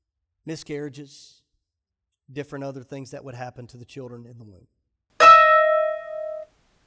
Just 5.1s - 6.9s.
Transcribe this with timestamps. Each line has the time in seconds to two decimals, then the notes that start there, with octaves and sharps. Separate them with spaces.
5.20 D#5 E5 E6